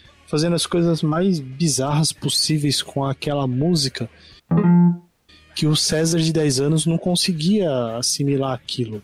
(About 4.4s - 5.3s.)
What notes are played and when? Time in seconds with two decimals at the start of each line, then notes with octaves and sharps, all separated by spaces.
4.51 E2
4.57 G#3
4.64 F3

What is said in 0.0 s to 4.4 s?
fazendo as coisas mais bizarras possíveis com aquela música